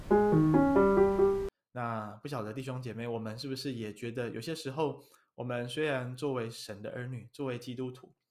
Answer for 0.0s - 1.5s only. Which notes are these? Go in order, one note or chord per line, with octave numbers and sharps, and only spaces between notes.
G#3
D#3
C#4
G3
G4
G4